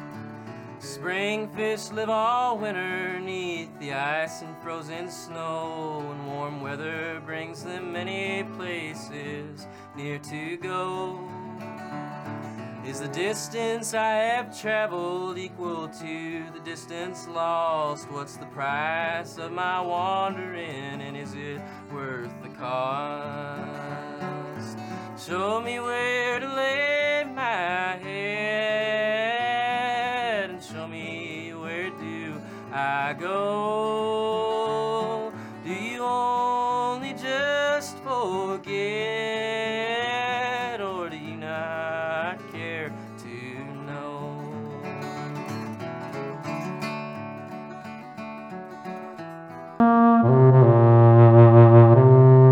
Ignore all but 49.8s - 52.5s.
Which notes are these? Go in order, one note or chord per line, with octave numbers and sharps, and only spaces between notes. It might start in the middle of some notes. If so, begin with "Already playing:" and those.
Already playing: A#3
A#2
C3
C3
A#2
C3